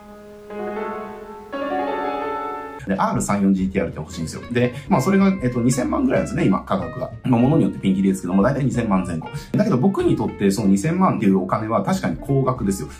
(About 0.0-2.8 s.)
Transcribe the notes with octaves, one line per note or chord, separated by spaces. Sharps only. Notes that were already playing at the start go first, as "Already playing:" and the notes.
Already playing: G#3 G#4
G#3 G#4
F#4
G#3 G#4
A3 A4
C#4 C#5
D4 D5
F#4 F#5
G#4 G#5
A4 A5
G#4 G#5
A4 A5